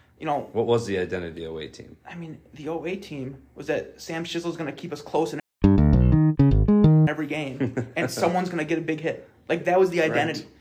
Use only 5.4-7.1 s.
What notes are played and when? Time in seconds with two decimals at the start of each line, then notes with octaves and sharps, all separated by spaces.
5.64 G2
5.78 D2
5.93 B1
6.12 D#3
6.39 C#3
6.51 G#1
6.68 G#3
6.84 D#3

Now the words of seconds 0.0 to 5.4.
you know, What was the identity of 18? I mean, the 08 team was that Sam Shizzle's going to keep us close in